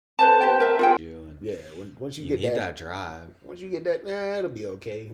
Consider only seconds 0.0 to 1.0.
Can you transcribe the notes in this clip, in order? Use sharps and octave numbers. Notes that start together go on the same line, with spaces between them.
A4 B4 C5 A5
G4 C5 G5
A#4 E5
F4 G#4 G5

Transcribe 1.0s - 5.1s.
you, and Yeah, when, once you, you, get need that, that. drive. once you get that, nah, it'll be okay.